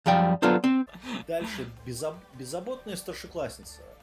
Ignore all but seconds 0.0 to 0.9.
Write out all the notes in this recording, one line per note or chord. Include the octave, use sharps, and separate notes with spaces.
F#2 F3 G3 G5
F#3 B3 D4 F4 A4 C5
C4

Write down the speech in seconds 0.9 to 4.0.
Дальше беззаб... беззаботная старшеклассница.